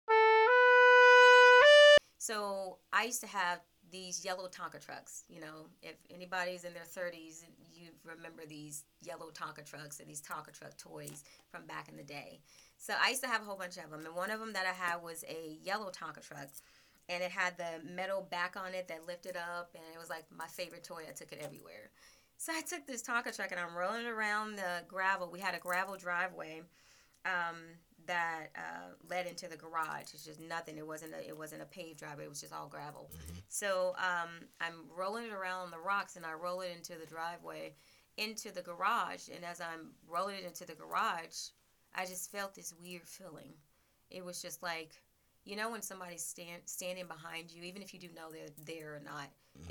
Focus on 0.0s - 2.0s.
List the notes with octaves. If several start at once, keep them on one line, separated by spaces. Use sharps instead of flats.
A4
B4
D5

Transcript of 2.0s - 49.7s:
So I used to have these yellow Tonka trucks. You know, if anybody's in their 30s, you remember these yellow Tonka trucks or these Tonka truck toys from back in the day. So I used to have a whole bunch of them. And one of them that I had was a yellow Tonka truck and it had the metal back on it that lifted up, and it was like my favorite toy. I took it everywhere. So I took this Tonka truck and I'm rolling around the gravel. We had a gravel driveway um, that uh, led into the garage. It's just nothing. It wasn't a, it wasn't a paved driveway. It was just all gravel. Mm-hmm. So um, I'm rolling it around on the rocks and I roll it into the driveway, into the garage. And as I'm rolling it into the garage, I just felt this weird feeling. It was just like you know when somebody's stand, standing behind you even if you do know they're there or not mm-hmm.